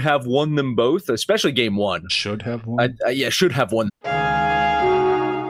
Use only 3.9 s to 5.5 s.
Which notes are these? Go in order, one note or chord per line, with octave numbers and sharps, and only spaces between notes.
C#2 D#3 G#4 F5 G#5
C3 D#4 F#4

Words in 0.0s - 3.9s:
have won them both, especially game one. Should have won. I, I, yeah, should have won